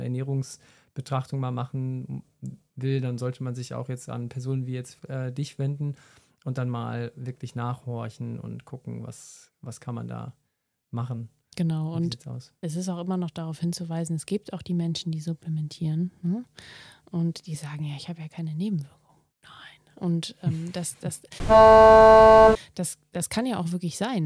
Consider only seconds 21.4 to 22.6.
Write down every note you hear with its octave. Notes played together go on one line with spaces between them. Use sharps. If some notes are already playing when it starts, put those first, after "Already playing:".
A3